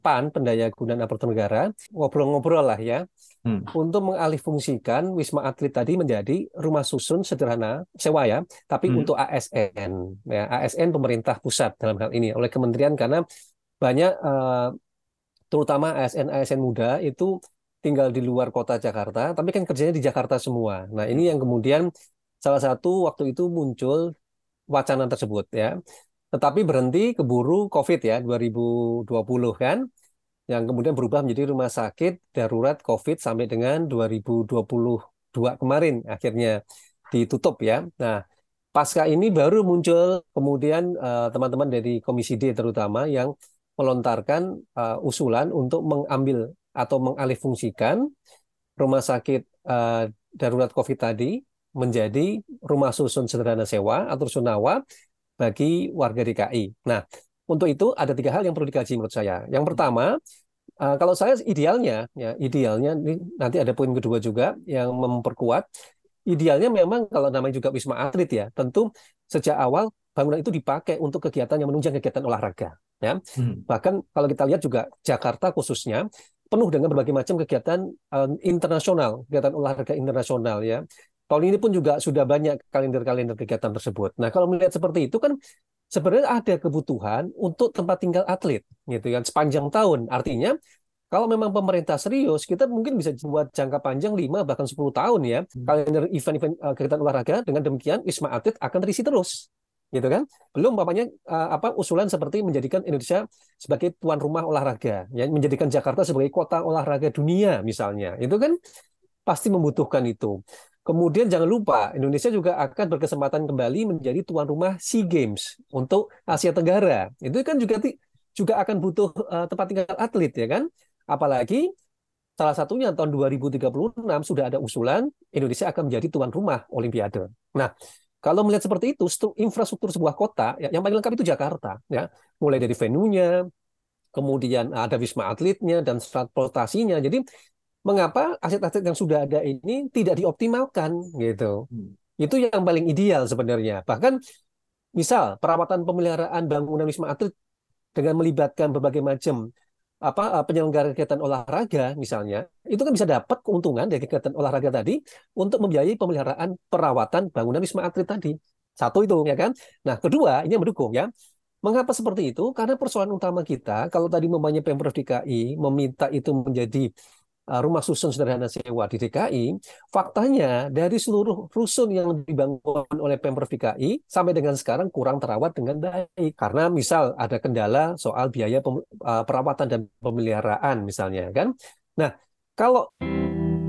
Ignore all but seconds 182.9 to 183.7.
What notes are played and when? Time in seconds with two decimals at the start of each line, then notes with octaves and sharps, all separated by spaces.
183.01 E2 E3 G3 C4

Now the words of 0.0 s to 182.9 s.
PAN Pendayagunaan Aparatur Negara ngobrol-ngobrol lah ya, hmm. untuk mengalihfungsikan Wisma Atlet tadi menjadi rumah susun sederhana sewa ya, tapi hmm. untuk ASN ya, ASN pemerintah pusat dalam hal ini oleh Kementerian karena banyak uh, terutama ASN-ASN muda itu tinggal di luar kota Jakarta, tapi kan kerjanya di Jakarta semua. Nah ini yang kemudian salah satu waktu itu muncul wacana tersebut ya. Tetapi berhenti keburu COVID ya 2020 kan yang kemudian berubah menjadi rumah sakit darurat COVID sampai dengan 2022 kemarin akhirnya ditutup ya. Nah, pasca ini baru muncul kemudian eh, teman-teman uh, dari Komisi D terutama yang melontarkan uh, usulan untuk mengambil atau mengalihfungsikan rumah sakit uh, darurat COVID tadi menjadi rumah susun sederhana sewa atau sunawa bagi warga DKI. Nah, untuk itu ada tiga hal yang perlu dikaji menurut saya. Yang pertama, uh, kalau saya idealnya, ya idealnya ini nanti ada poin kedua juga yang memperkuat. Idealnya memang kalau namanya juga wisma atlet ya, tentu sejak awal bangunan itu dipakai untuk kegiatan yang menunjang kegiatan olahraga. Ya, hmm. bahkan kalau kita lihat juga Jakarta khususnya penuh dengan berbagai macam kegiatan uh, internasional, kegiatan olahraga internasional ya. Tahun ini pun juga sudah banyak kalender-kalender kegiatan tersebut. Nah, kalau melihat seperti itu kan sebenarnya ada kebutuhan untuk tempat tinggal atlet gitu kan sepanjang tahun. Artinya kalau memang pemerintah serius, kita mungkin bisa buat jangka panjang 5 bahkan 10 tahun ya hmm. kalender event-event uh, kegiatan olahraga dengan demikian Wisma Atlet akan terisi terus. Gitu kan? Belum bapaknya uh, apa usulan seperti menjadikan Indonesia sebagai tuan rumah olahraga, ya menjadikan Jakarta sebagai kota olahraga dunia misalnya. Itu kan pasti membutuhkan itu. Kemudian jangan lupa Indonesia juga akan berkesempatan kembali menjadi tuan rumah SEA Games untuk Asia Tenggara. Itu kan juga juga akan butuh uh, tempat tinggal atlet ya kan? Apalagi salah satunya tahun 2036 sudah ada usulan Indonesia akan menjadi tuan rumah Olimpiade. Nah, kalau melihat seperti itu, infrastruktur sebuah kota ya, yang paling lengkap itu Jakarta ya, mulai dari venue-nya, kemudian ada wisma atletnya dan transportasinya. Jadi mengapa aset-aset yang sudah ada ini tidak dioptimalkan gitu. Hmm. Itu yang paling ideal sebenarnya. Bahkan Misal perawatan pemeliharaan bangunan Wisma Atlet dengan melibatkan berbagai macam apa eh, penyelenggara kegiatan olahraga misalnya, itu kan bisa dapat keuntungan dari kegiatan olahraga tadi untuk membiayai pemeliharaan perawatan bangunan Wisma Atlet tadi. Satu itu ya kan. Nah, kedua ini yang mendukung ya. Mengapa seperti itu? Karena persoalan utama kita, kalau tadi memangnya Pemprov DKI meminta itu menjadi rumah susun sederhana sewa di DKI, faktanya dari seluruh rusun yang dibangun oleh Pemprov DKI sampai dengan sekarang kurang terawat dengan baik. Karena misal ada kendala soal biaya uh, perawatan dan pemeliharaan misalnya kan. Nah, kalau